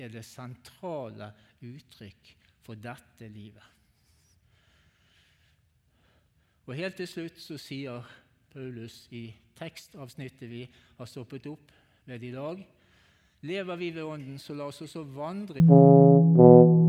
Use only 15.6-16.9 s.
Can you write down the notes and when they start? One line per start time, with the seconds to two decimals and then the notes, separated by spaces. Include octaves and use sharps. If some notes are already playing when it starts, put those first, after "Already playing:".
Already playing: E3
15.69 C#3
16.37 B2